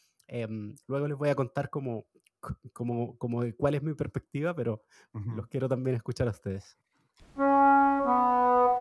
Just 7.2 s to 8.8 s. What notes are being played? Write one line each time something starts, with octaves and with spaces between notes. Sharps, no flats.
C#4
B3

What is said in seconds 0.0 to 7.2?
em, luego les voy a contar como, como, como cuál es mi perspectiva, pero los quiero también escuchar a ustedes.